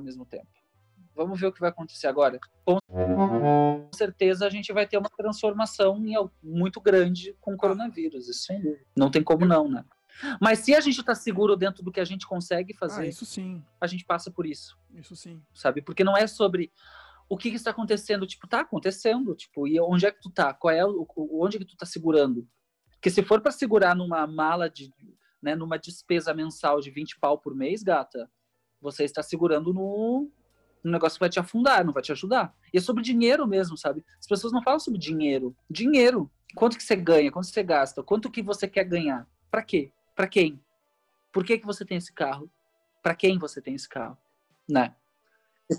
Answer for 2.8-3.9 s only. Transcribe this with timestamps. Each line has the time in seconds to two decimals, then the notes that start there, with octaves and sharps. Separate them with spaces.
2.92 F#2
3.03 F#2
3.15 G3
3.27 A#2
3.39 D3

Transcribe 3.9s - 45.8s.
certeza a gente vai ter uma transformação muito grande com o coronavírus, isso sem dúvida. Não tem como não, né? Mas se a gente está seguro dentro do que a gente consegue fazer, ah, isso sim. a gente passa por isso. Isso sim. Sabe? Porque não é sobre o que, que está acontecendo, tipo, tá acontecendo, tipo, e onde é que tu tá? Qual é o, onde é que tu tá segurando? Porque se for para segurar numa mala de, né, numa despesa mensal de 20 pau por mês, gata, você está segurando no, no negócio que vai te afundar, não vai te ajudar. E é sobre dinheiro mesmo, sabe? As pessoas não falam sobre dinheiro. Dinheiro. Quanto que você ganha, quanto você gasta, quanto que você quer ganhar. Para quê? Para quem? Por que, que você tem esse carro? Para quem você tem esse carro? Né? Você